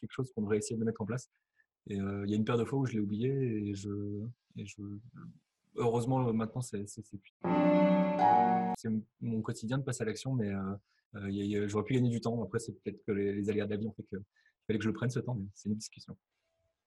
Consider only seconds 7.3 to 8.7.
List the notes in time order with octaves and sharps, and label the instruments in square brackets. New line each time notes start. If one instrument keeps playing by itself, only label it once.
[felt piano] F2 [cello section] F#3 D4
[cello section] A#2 F#3 [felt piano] F#5 G#5 A#5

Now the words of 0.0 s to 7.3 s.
quelque chose, qu'on devrait essayer de mettre en place. Et il y a une paire de fois où je l'ai oublié et je, heureusement, maintenant, c'est